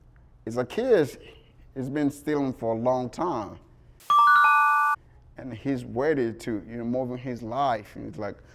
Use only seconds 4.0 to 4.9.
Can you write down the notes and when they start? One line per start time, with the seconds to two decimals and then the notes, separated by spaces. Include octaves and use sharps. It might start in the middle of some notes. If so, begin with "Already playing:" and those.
4.10 D6
4.19 A#5
4.27 F#6
4.36 F6
4.44 A5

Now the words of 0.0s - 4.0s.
Zacchaeus has been stealing for a long time.